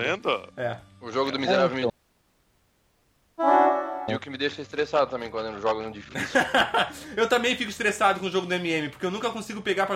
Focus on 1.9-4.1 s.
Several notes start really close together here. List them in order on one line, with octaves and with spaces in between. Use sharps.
E4 C#4 D4 F#4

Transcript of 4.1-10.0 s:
Medíocre me deixa estressado também quando eu jogo no difícil. Eu também fico estressado com o jogo do MM, porque eu nunca consigo pegar pra